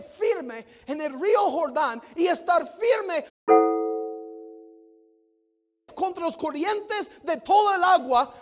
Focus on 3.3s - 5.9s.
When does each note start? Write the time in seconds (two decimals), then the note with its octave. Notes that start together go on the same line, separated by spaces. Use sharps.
3.48 E4 A4 C5 F#5